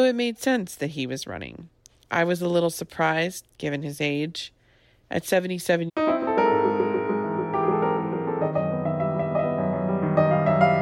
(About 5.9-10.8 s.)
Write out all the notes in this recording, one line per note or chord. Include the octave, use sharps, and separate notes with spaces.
D#4
C4 E4
C4
A4
G#3 A#4
G#2 A4
G#3
G#3
G#3
G#3
E3
G#3
E3 G4
G#4
G#3 A4
C4 A#4
E3 A#4
G#3 A#4
C4 A4
D#3 D#5
F#2 D#5
B3
D#3 E5
G3 E5
G3
E5
B3
D#5
B3 E5
F#2
F#2
G3
D#3
D#3 D#5
G3 F5
F#2 E5
G3 F5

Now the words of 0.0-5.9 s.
it made sense that he was running. I was a little surprised, given his age. At 77